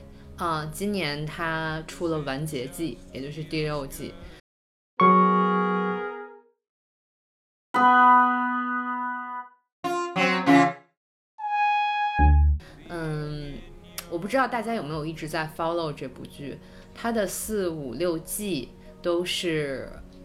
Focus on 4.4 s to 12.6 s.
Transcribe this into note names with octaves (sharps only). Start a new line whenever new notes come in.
F#3 B3 G#4 A#4 C#6
B3 B4
F4
F#3 C4
C#3 E3 F4
G#5
D2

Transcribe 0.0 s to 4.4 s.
啊，今年它出了完结季，也就是第六季。